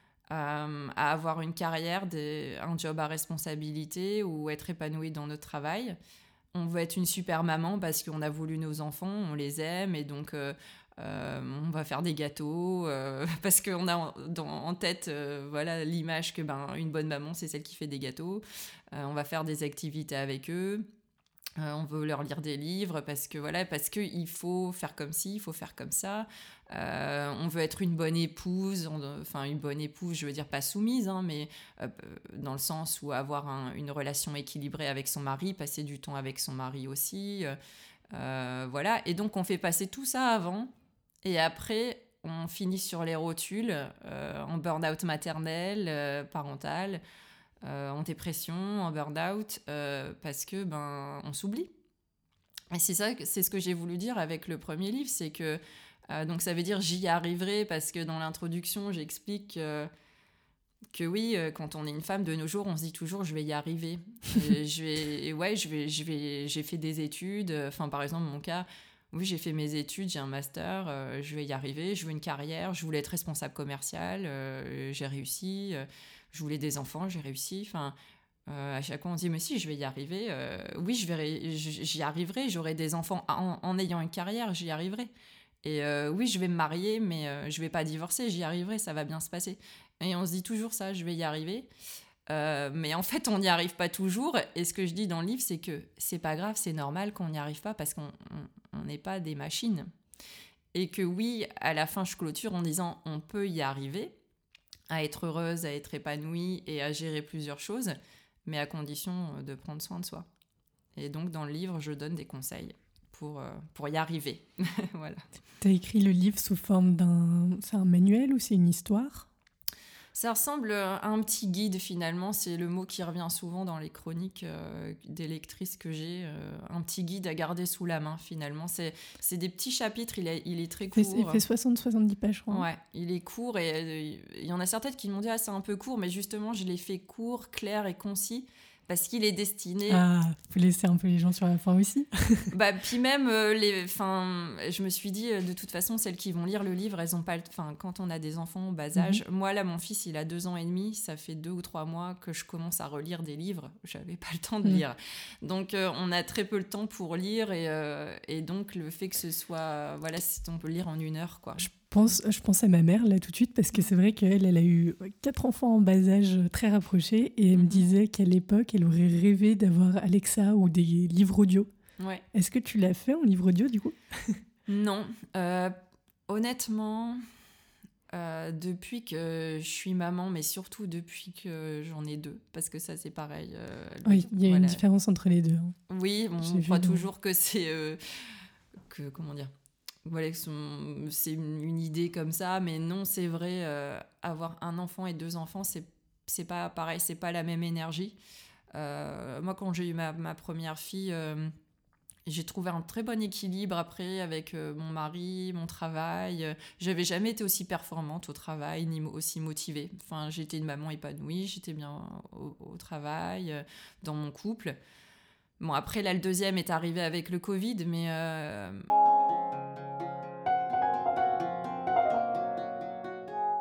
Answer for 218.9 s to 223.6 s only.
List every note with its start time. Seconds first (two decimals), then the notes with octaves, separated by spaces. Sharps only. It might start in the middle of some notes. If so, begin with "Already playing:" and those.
Already playing: G#3 C#4
219.05 C4
219.29 F3
219.52 C#3
219.76 C#3
220.00 F3
220.23 C#3
220.46 C5 F#5
220.70 C4 F#5
220.82 G#5
220.94 C4
221.06 F5
221.16 F#4 F#5
221.40 F3
221.64 C4
221.87 F#4 F#5
221.96 F5
222.05 D#5
222.10 A#3 F5
222.35 F#3
222.57 F#4
222.81 F#3
223.04 F#4
223.28 G#4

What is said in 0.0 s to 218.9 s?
euh, à avoir une carrière, un job à responsabilité ou être épanoui dans notre travail. On veut être une super maman parce qu'on a voulu nos enfants, on les aime et donc euh, on va faire des gâteaux parce qu'on a en, tête voilà l'image que ben une bonne maman c'est celle qui fait des gâteaux. on va faire des activités avec eux. Euh, on veut leur lire des livres parce que voilà, parce que il faut faire comme ci, il faut faire comme ça. Euh, on veut être une bonne épouse, enfin une bonne épouse, je veux dire pas soumise, hein, mais euh, dans le sens où avoir une relation équilibrée avec son mari, passer du temps avec son mari aussi, voilà. Et donc on fait passer tout ça avant, et après on finit sur les rotules en burn-out maternel, parental. Euh, en dépression, en burn-out, euh, parce que ben on s'oublie. Et c'est ça, c'est ce que j'ai voulu dire avec le premier livre, c'est que euh, donc ça veut dire j'y arriverai parce que dans l'introduction j'explique que oui, quand on est une femme de nos jours, on se dit toujours je vais y arriver. je vais, ouais, je vais, je vais, j'ai fait des études. Enfin par exemple mon cas, oui j'ai fait mes études, j'ai un master, je vais y arriver. Je veux une carrière, je voulais être responsable commercial, j'ai réussi je voulais des enfants, j'ai réussi. Enfin, euh, à chaque fois, on dit, mais si, je vais y arriver. Euh, oui, je vais, j'y arriverai. J'aurai des enfants en, ayant une carrière, j'y arriverai. Et euh, oui, je vais me marier, mais je vais pas divorcer, j'y arriverai, ça va bien se passer. Et on se dit toujours ça, je vais y arriver. mais en fait, on n'y arrive pas toujours. Et ce que je dis dans le livre, c'est que c'est pas grave, c'est normal qu'on n'y arrive pas parce qu'on n'est pas des machines. Et que oui, à la fin, je clôture en disant on peut y arriver à être heureuse, à être épanouie et à gérer plusieurs choses, mais à condition de prendre soin de soi. Et donc dans le livre, je donne des conseils pour, euh, pour y arriver. voilà. Tu as écrit le livre sous forme d'un... C'est un manuel ou c'est une histoire? Ça ressemble à un petit guide finalement, c'est le mot qui revient souvent dans les chroniques euh, des lectrices que j'ai, euh, un petit guide à garder sous la main finalement. C'est, c'est des petits chapitres, il est, il est très court. Il fait 60-70 pages, je crois. Ouais, il est court et euh, il y en a certaines qui m'ont dit ah c'est un peu court, mais justement je l'ai fait court, clair et concis parce qu'il est destiné. Ah, faut laisser un peu les gens sur la fin aussi. bah puis même euh, les, enfin, je me suis dit euh, de toute façon celles qui vont lire le livre, elles ont pas, enfin quand on a des enfants au bas mhm. âge. Moi là, mon fils, il a deux ans et demi, ça fait deux ou trois mois que je commence à relire des livres. J'avais pas le temps de mhm. lire, donc euh, on a très peu le temps pour lire et, et donc le fait que ce soit, voilà, on peut lire en une heure quoi pense, je pense à ma mère là tout de suite parce que c'est vrai qu'elle, elle a eu quatre enfants en bas âge très rapprochés et elle me mhm. disait qu'à l'époque, elle aurait rêvé d'avoir Alexa ou des livres audio. Ouais. Est-ce que tu l'as fait en livre audio du coup? Non. Euh, honnêtement, euh, depuis que je suis maman, mais surtout depuis que j'en ai deux, parce que ça c'est pareil. Euh, oui, il y a une différence entre les deux. Hein. Oui, on croit toujours que c'est... que, comment dire voilà, c'est une idée comme ça, mais non, c'est vrai, euh, avoir un enfant et deux enfants, c'est pas pareil, c'est pas la même énergie. Euh, moi, quand j'ai eu ma, ma, première fille, euh, j'ai trouvé un très bon équilibre après avec mon mari, mon travail. J'avais jamais été aussi performante au travail, ni aussi motivée. Enfin, j'étais une maman épanouie, j'étais bien au, au, travail, dans mon couple. Bon, après, là, le deuxième est arrivé avec le Covid, mais, euh,